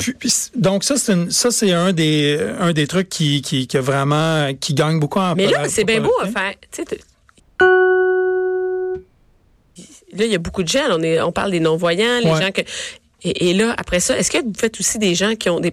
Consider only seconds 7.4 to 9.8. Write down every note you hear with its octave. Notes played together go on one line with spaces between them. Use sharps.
F#4 F#6